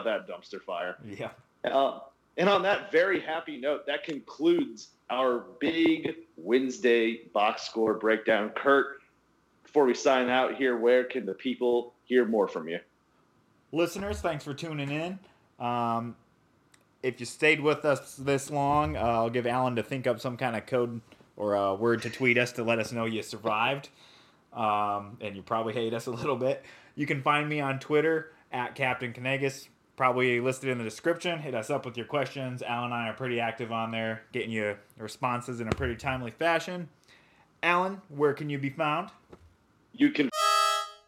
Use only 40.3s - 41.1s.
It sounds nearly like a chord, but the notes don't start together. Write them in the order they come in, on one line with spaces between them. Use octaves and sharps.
D#5 E5 G#4